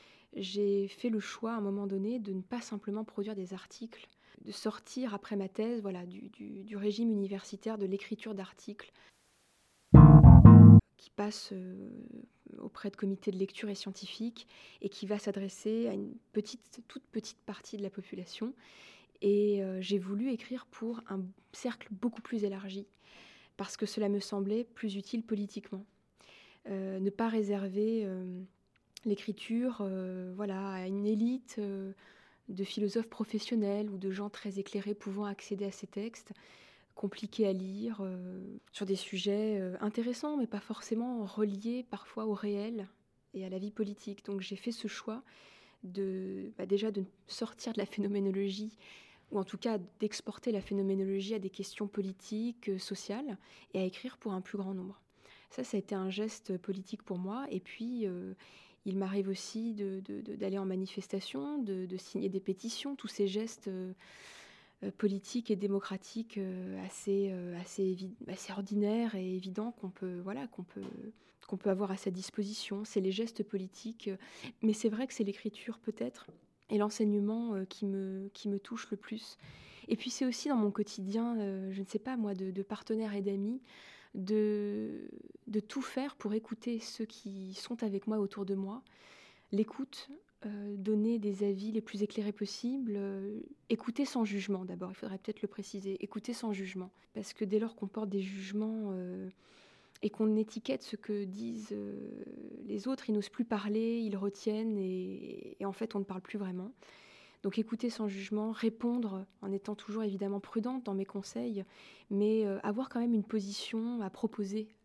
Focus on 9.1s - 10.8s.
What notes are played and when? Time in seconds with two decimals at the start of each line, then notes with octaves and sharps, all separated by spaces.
9.94 A1 D3 D#3
10.23 B1 E2
10.45 G#2 E3 A#3